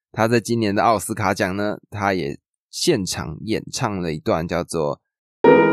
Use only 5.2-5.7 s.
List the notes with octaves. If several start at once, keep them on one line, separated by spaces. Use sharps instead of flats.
E3 G#3 B3 A#4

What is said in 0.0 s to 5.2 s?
他在今年的奥斯卡奖呢，他也现场演唱了一段叫做